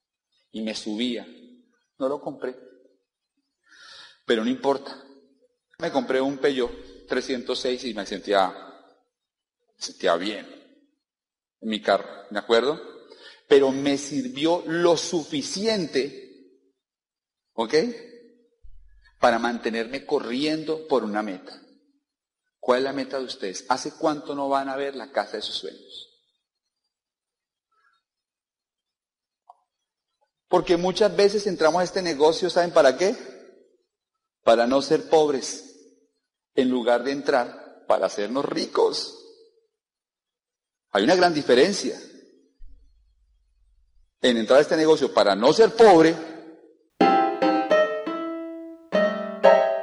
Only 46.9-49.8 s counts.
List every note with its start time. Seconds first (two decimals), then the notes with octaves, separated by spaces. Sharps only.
47.01 C4 E4 F4 G4 G#4
47.42 D#4 E4 G4 C5
47.70 A4 D#5
48.06 E4
48.92 G3 A3 D#5
49.43 G4 C#5 D#5 E5 A#5